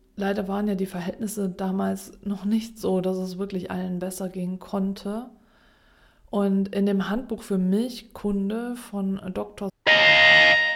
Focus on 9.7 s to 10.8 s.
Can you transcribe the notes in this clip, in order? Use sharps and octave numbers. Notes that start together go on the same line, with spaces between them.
D#5 F5 A#5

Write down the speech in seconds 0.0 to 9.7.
leider waren ja die Verhältnisse damals noch nicht so, dass es wirklich allen besser gehen konnte. Und in dem Handbuch für Milchkunde von Dr.